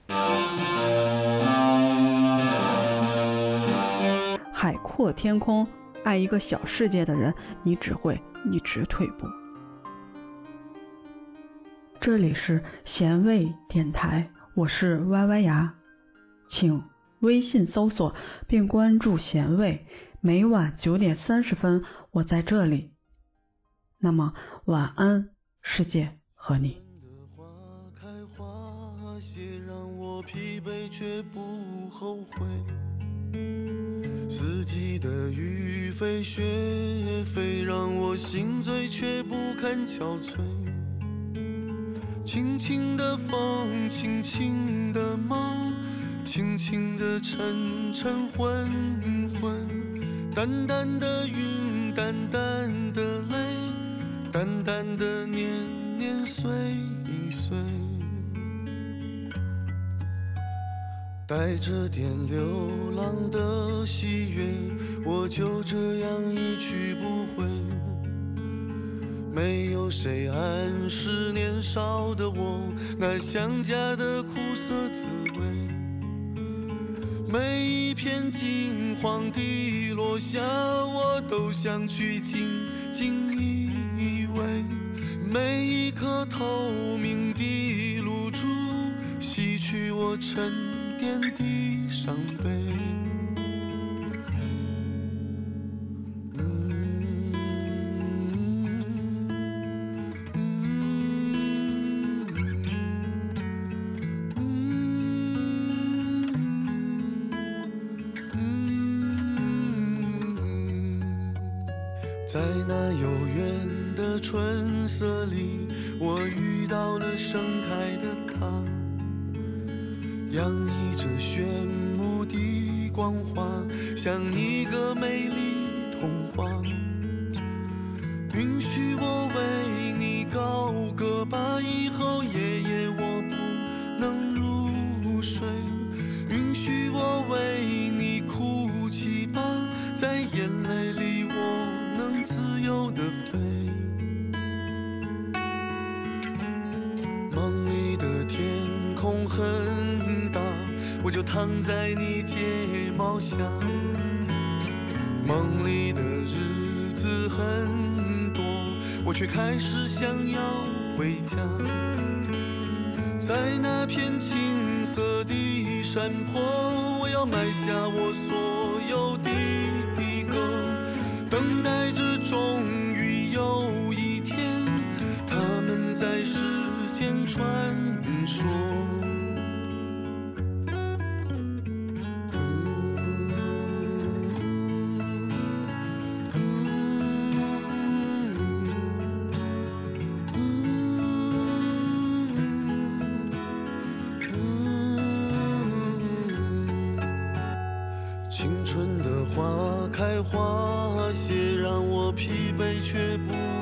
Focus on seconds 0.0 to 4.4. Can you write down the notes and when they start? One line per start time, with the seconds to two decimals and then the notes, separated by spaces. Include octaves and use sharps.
0.10 G2
0.26 F3
0.58 F3
0.75 A#2
1.40 C3
2.37 C3
2.48 A#2
2.59 G2
2.70 A#2
3.02 A#2
3.67 G2
4.00 G3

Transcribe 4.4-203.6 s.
海阔天空。爱一个小世界的人，你只会一直退步。这里是咸味电台，我是歪歪牙，请微信搜索并关注咸味，每晚九点三十分，我在这里。那么晚安，世界和你。些让我疲惫，却不后悔四季的雨飞雪飞，让我心醉却不堪憔悴。轻轻的风，轻轻的梦，轻轻的沉沉昏昏。淡淡的云，淡淡的泪，淡淡的年年岁岁。带着点流浪的喜悦，我就这样一去不回。没有谁暗示年少的我那想家的苦涩滋味。每一片金黄的落下，我都想去紧紧依偎。每一颗透明的露珠，洗去我沉。淀的伤悲。在悠远的春色里，我遇到了盛开的她。洋溢着炫目的光华，像一个美丽童话。允许我为你高歌吧，以后夜夜我不能入睡。允许我为你哭泣吧，在眼泪能自由的飞。梦里的天空很大。我就躺在你睫毛下，梦里的日子很多，我却开始想要回家。在那片青色的山坡，我要埋下我所有的歌，等待着终于有开花谢，让我疲惫却不